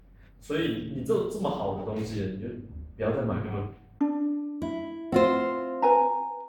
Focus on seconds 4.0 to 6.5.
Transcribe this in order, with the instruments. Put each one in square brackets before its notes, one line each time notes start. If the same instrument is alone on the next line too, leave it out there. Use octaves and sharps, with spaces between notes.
[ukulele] D4
[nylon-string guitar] E4
[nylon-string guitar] C4 F4 C5 [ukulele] F#5
[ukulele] B4 G#5 A#5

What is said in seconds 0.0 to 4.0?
所以你这这么好的东西，你就不要再买那么，